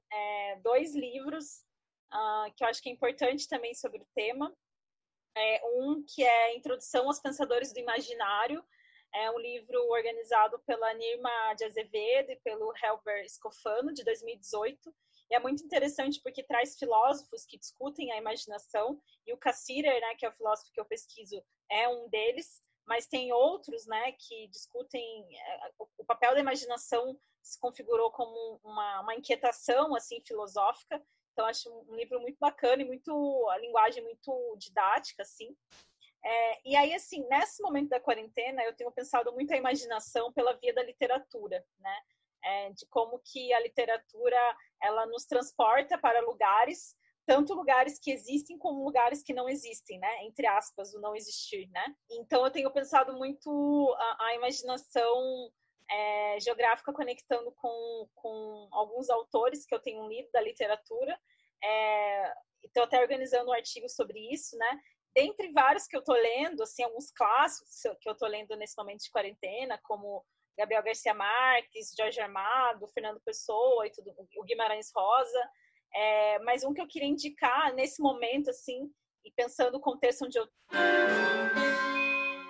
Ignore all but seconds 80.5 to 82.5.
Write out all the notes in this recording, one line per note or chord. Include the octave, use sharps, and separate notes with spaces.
G3 D4 F4 F#4 B4 G6
F#3 A3 G4 G#4
F#3 C#4 C6
D#7